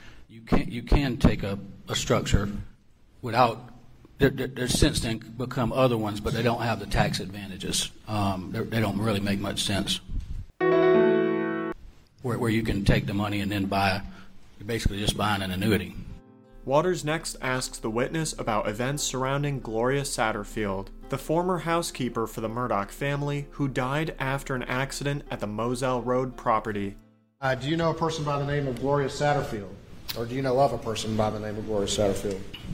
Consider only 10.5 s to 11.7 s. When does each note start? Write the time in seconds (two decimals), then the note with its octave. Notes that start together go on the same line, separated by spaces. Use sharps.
10.61 E3 F#4
10.72 E4
10.82 F#4
10.94 A3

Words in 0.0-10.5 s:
You can you can take a, a structure without. There, there, there's since then become other ones, but they don't have the tax advantages. Um, they're- they don't really make much sense.